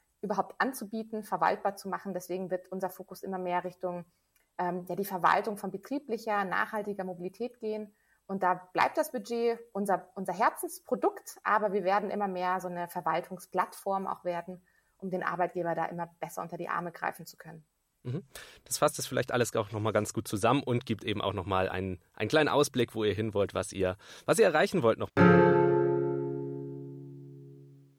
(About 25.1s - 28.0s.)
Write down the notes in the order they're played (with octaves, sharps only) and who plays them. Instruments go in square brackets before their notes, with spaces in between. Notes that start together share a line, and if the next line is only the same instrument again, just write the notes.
[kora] C#3 F3 A4